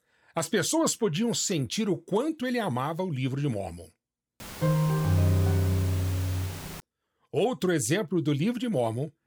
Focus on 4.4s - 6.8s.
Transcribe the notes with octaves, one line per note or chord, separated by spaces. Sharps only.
D#3 C5
G4
F#2
D#5
F#3 F#5